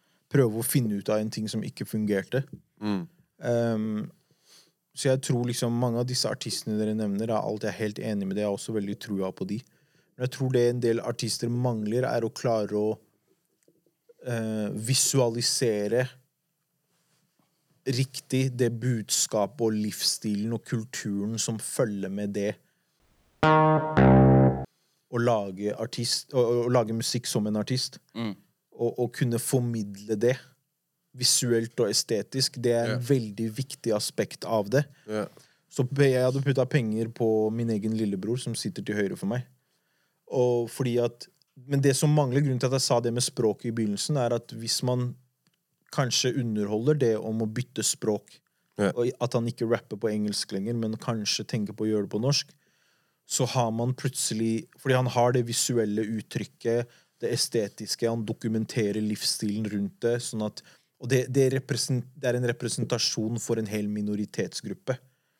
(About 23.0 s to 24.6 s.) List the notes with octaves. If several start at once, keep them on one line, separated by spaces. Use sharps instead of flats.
D#3
C2